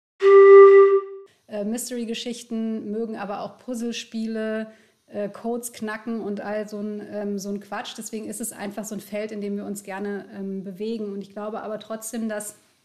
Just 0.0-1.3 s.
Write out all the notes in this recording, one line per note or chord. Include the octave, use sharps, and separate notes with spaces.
G4